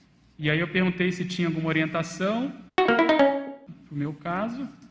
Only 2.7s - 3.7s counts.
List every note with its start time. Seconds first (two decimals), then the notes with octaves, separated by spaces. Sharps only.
2.78 F#4
2.88 A#3
2.99 E4
3.09 D#4
3.19 C#4